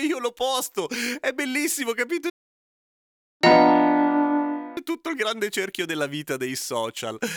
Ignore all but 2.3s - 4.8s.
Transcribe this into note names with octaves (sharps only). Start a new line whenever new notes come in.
F3 B3 D4 D#5 F#5 A#5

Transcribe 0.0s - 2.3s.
io lo posto. È bellissimo, capito?